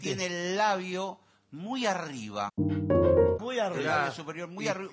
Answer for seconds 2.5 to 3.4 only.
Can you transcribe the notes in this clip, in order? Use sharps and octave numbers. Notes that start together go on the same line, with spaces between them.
G2 D#3
F2 D#3 C#5
C5
A#4